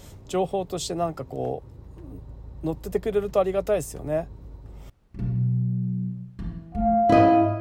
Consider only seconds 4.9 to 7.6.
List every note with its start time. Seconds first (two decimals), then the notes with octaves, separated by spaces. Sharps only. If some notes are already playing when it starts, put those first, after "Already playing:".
5.14 B2 F#3
6.39 E3
6.75 A3 F5
7.09 G#2 E4 D#5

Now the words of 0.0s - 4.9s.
情報としてなんかこう載っててくれるとありがたいですよね。